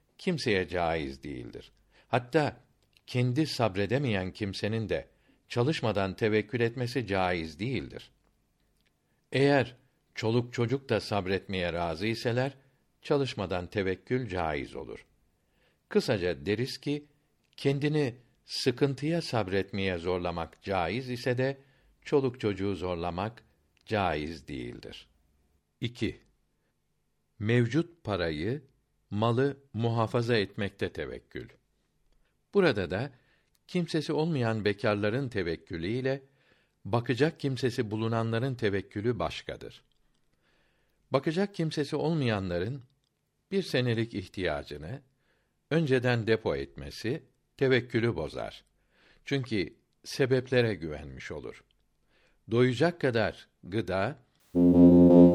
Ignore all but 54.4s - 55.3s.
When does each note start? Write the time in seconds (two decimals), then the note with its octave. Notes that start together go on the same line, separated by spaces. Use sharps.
54.55 F2
54.73 F2
54.91 F2
55.09 F2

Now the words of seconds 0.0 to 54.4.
kimseye caiz değildir. Hatta kendi sabredemeyen kimsenin de çalışmadan tevekkül etmesi caiz değildir. Eğer çoluk çocuk da sabretmeye razı iseler, çalışmadan tevekkül caiz olur. Kısaca deriz ki, kendini sıkıntıya sabretmeye zorlamak caiz ise de, çoluk çocuğu zorlamak caiz değildir. 2. Mevcut parayı, malı muhafaza etmekte tevekkül. Burada da kimsesi olmayan bekarların tevekkülü ile bakacak kimsesi bulunanların tevekkülü başkadır. Bakacak kimsesi olmayanların bir senelik ihtiyacını önceden depo etmesi tevekkülü bozar. Çünkü sebeplere güvenmiş olur. Doyacak kadar gıda